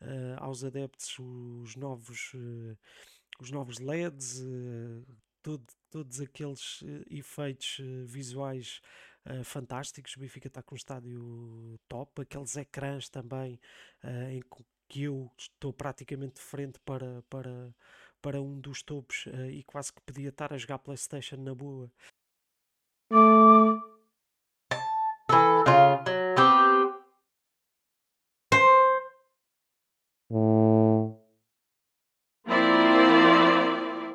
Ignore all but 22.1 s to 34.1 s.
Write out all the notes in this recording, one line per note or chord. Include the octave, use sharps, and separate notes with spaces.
A3 D6
A5
E3 A4
C#3 F4
F#3
B3 C4 G4
C5
A2
F3 A#3 C4 E4 D5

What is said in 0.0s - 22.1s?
aos adeptos os novos, os novos LEDs todo, todos aqueles uh, efeitos uh, visuais uh, fantásticos. O Benfica está com um estádio top, aqueles ecrãs também em que eu estou praticamente de frente para, para, para um dos topos uh, e quase que podia estar a jogar Playstation na boa